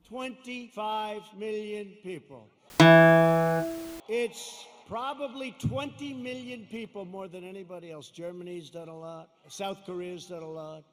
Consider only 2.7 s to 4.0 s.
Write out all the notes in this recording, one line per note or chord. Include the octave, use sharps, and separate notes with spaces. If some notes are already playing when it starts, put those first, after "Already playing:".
E3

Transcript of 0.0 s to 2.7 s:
25 million people.